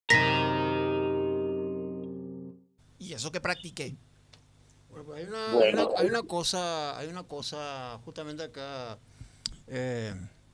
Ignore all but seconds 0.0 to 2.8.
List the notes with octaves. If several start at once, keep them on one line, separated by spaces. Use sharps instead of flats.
F#2 C3 D#4 A#4 A#6 B6